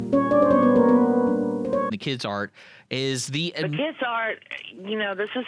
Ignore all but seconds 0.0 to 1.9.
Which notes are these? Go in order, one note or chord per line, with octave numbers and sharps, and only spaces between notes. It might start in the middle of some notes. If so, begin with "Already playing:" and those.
Already playing: A#2 G3 A#3
C#4 C#5
D4 D5
C5
A#2 G3 B3 C#4 D4 C#5
B3 B4
A#3 A#4
B3 B4
A#2 G3 B3 D4
C5
C#5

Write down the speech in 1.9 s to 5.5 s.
the kids' art. Is the The kids art, you know, this is